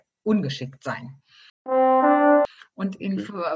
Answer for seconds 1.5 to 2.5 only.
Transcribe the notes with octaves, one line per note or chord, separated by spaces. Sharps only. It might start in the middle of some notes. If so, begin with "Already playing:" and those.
C4
D4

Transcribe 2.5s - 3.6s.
Und in,